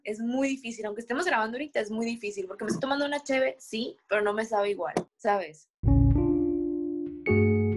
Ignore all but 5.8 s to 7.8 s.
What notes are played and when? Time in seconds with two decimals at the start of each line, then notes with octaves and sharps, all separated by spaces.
5.83 G#1 D2 A2 C#3 C#4
6.16 D4 F4
7.26 G2 A3 F#4 G#4 C#7